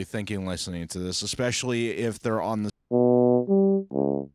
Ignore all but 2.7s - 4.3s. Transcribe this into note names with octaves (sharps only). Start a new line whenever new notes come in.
B2
G3
C#2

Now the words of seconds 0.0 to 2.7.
thinking listening to this, especially if they're on the